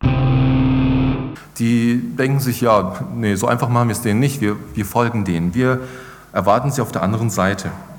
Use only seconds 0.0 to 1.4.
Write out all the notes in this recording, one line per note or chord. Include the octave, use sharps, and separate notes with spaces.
D1 C3 C4